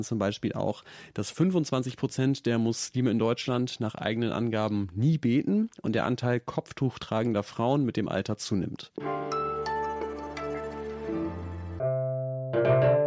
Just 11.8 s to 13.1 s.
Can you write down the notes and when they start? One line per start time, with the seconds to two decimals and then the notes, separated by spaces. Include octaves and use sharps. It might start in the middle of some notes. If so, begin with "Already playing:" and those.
Already playing: C3
12.53 A#2
12.65 C3
12.82 D3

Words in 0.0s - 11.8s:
zum Beispiel auch, dass 25 Prozent der Muslime in Deutschland nach eigenen Angaben nie beten und der Anteil Kopftuch Kopftuch tragender Frauen mit dem Alter zunimmt.